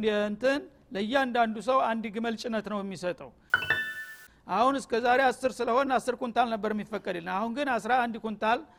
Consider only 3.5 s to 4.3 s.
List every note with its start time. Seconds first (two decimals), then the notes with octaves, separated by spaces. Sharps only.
3.54 F#6
3.62 E7
3.70 A6